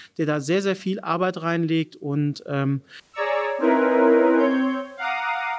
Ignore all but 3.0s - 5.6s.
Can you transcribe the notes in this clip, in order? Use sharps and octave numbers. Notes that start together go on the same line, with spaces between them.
G#4 C#5 D5 A#5 C#6 E6
C4 C#4 D#4 E4 A#4 B4
C4 C#5 G6
F5 F#5 A#5 D6 D#6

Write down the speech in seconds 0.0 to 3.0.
der da sehr, sehr viel Arbeit reinlegt. Und ähm,